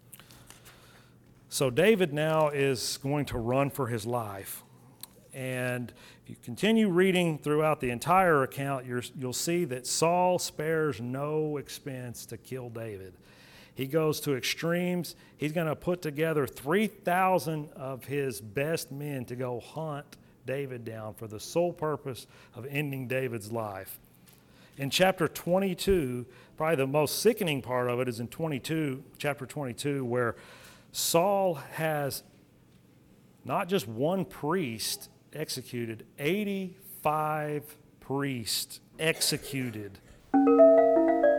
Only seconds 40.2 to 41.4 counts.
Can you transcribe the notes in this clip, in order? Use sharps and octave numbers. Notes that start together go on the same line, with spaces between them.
C#4
A#4
E5
F5
E4
F5
D5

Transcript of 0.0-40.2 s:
So David now is going to run for his life. And you continue reading throughout the entire account, you will see that Saul spares no expense to kill David. He goes to extremes. He's going to put together 3,000 of his best men to go hunt David down for the sole purpose of ending David's life. In chapter 22, probably the most sickening part of it is in 22, chapter 22, where Saul has not just one priest executed, 85 priests executed.